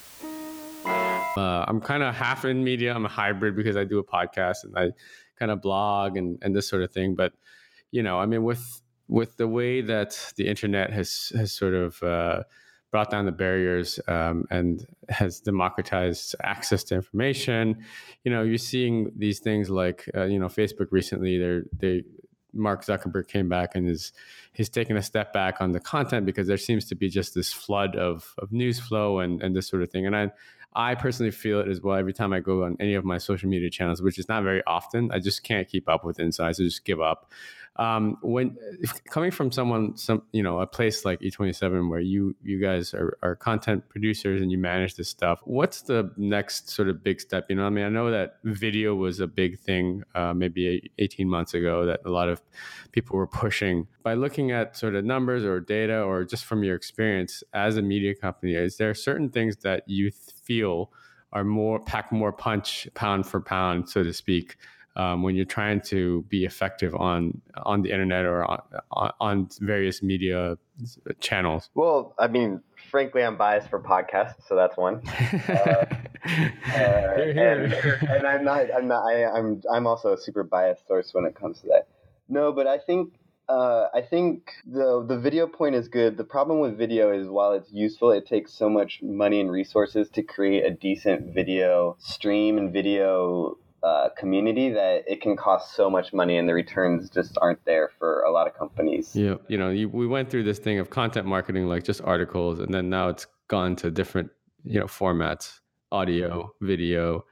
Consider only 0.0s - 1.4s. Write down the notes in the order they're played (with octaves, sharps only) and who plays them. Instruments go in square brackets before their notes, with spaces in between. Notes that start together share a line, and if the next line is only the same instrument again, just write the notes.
[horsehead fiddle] D#4
[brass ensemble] F#2 A2 [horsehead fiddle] E5 F5 [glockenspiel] B5 C7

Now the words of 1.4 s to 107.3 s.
uh, I'm kind of half in media. I'm a hybrid because I do a podcast and I kind of blog and and this sort of thing. But you know, I mean, with with the way that the internet has has sort of uh, brought down the barriers um, and has democratized access to information. You know, you're seeing these things like uh, you know Facebook recently. They they Mark Zuckerberg came back and is he's taken a step back on the content because there seems to be just this flood of of news flow and and this sort of thing. And I I personally feel it as well every time I go on any of my social media channels, which is not very often. I just can't keep up with insights. I just give up. Um, when coming from someone, some you know, a place like E27 where you you guys are, are content producers and you manage this stuff, what's the next sort of big step? You know, I mean, I know that video was a big thing uh, maybe 18 months ago that a lot of people were pushing. By looking at sort of numbers or data or just from your experience as a media company, is there certain things that you feel are more pack more punch pound for pound, so to speak? Um, when you're trying to be effective on on the internet or on, on various media channels? Well, I mean, frankly, I'm biased for podcasts, so that's one. uh, uh, and, and, I'm not. I'm not. I, I'm. I'm also a super biased source when it comes to that. No, but I think uh, I think the the video point is good. The problem with video is while it's useful, it takes so much money and resources to create a decent video stream and video uh, community that it can cost so much money and the returns just aren't there for a lot of companies. Yeah, you know, you, we went through this thing of content marketing, like just articles, and then now it's gone to different, you know, formats, audio, video.